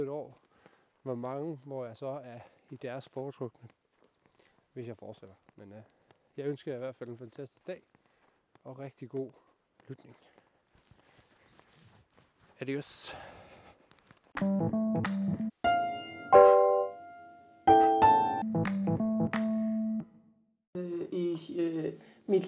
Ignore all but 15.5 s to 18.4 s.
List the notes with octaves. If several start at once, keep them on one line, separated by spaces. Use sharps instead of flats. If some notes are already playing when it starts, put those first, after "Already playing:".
F5
G4 B4 D5 G5 C6
E4 A4 E5 G5
A5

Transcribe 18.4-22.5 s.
Øh, I øh, mit